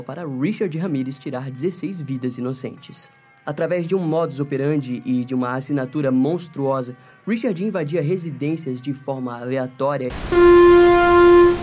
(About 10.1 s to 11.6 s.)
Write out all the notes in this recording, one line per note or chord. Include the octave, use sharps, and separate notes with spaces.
F4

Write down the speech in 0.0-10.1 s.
para Richard Ramirez tirar 16 vidas inocentes. Através de um modus operandi e de uma assinatura monstruosa, Richard invadia residências de forma aleatória